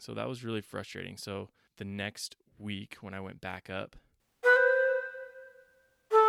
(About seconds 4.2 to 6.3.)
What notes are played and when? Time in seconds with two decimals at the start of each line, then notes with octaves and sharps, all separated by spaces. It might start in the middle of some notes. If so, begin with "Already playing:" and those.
4.44 B4
4.56 C5
6.11 A4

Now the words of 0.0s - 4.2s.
So that was really frustrating. So the next week when I went back up,